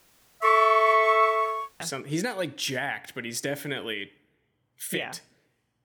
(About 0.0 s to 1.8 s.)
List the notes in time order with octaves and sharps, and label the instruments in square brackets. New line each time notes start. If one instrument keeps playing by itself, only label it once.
[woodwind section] A4 E5 C#6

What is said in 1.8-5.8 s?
or something he's not like jacked but he's definitely fit Yeah.